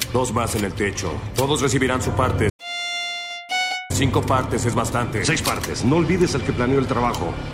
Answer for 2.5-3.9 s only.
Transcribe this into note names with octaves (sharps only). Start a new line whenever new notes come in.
F5
F#5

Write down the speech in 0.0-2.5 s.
Dos más en el techo. Todos recibirán su parte.